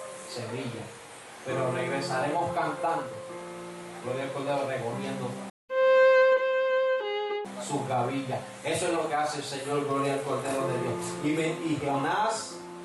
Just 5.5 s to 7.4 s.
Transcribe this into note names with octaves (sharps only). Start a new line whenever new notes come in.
C5
C5
G#4